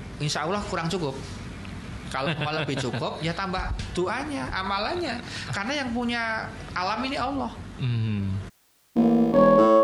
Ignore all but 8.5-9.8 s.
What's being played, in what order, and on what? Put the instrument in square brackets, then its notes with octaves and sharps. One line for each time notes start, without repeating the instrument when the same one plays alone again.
[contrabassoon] A1 [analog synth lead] A#3
[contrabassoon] E1 [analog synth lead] C#5
[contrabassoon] A2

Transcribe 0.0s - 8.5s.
insya Allah kurang cukup cukup. Kalau mau lebih cukup ya tambah doanya amalannya. Karena yang punya alam ini Allah. Hmm